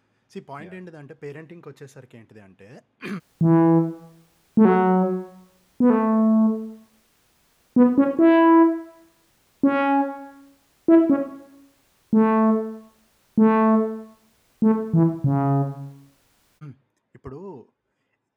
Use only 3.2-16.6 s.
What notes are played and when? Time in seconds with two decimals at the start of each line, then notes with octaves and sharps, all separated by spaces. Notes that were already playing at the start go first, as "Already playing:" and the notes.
3.41 E3
4.57 A3
4.65 F#3
5.80 B3
5.90 A3
7.76 B3
7.98 C#4
8.19 E4
9.63 C#4
10.88 E4
11.10 C#4
12.13 A3
13.38 A3
14.62 A3
14.94 E3
15.24 C#3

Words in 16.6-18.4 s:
ఇప్పుడు